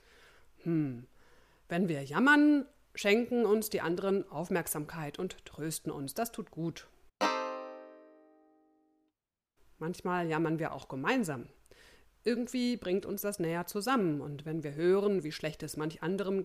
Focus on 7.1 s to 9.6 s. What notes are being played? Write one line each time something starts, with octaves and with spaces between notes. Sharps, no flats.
C4 D#4 G4 A4 C5